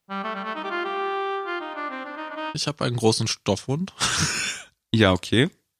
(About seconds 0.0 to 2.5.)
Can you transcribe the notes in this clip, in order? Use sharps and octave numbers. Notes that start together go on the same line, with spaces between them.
G3
A3
G3
A3
D#4
G4
F4
G4
F4
D#4
D4
C4
D4
D#4
D4
D#4